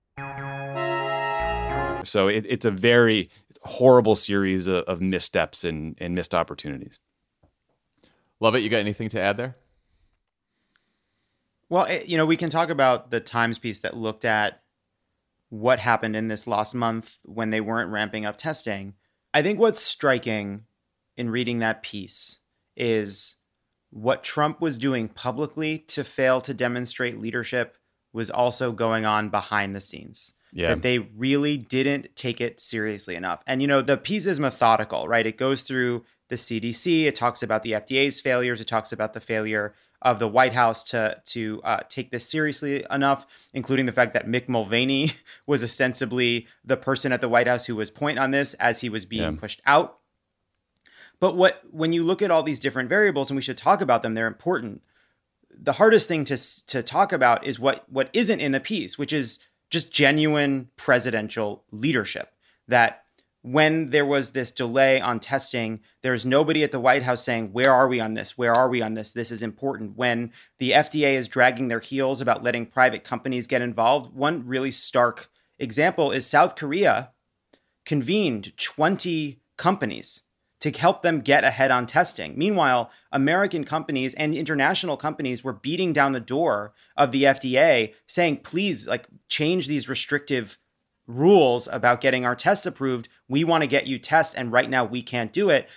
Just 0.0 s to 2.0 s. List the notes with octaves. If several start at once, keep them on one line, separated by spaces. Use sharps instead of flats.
C#3 G#5
C#3
F4 E5 A#5
G#4
A#1
F#2 C3 F4